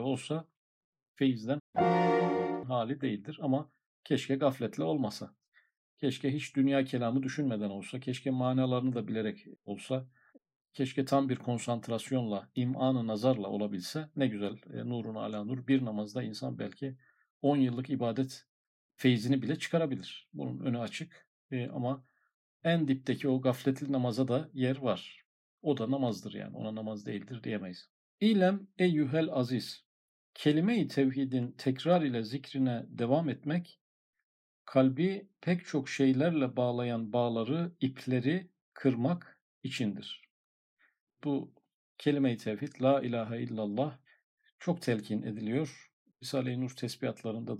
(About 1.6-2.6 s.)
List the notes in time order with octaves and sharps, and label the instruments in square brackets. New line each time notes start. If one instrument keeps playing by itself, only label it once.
[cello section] F3 D4 A#4 [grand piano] F#4 F5 F#5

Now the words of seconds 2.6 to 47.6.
hali değildir ama keşke gafletle olmasa. Keşke hiç dünya kelamı düşünmeden olsa, keşke manalarını da bilerek olsa, keşke tam bir konsantrasyonla, imanı nazarla olabilse ne güzel. E, nurun ala nur bir namazda insan belki 10 yıllık ibadet feyzini bile çıkarabilir. Bunun önü açık e, ama en dipteki o gafletli namaza da yer var. O da namazdır yani. Ona namaz değildir diyemeyiz. İlem eyyuhel aziz. Kelime-i tevhidin tekrar ile zikrine devam etmek, kalbi pek çok şeylerle bağlayan bağları, ipleri kırmak içindir. Bu kelime-i tevhid, la ilahe illallah çok telkin ediliyor. Risale-i Nur tesbihatlarında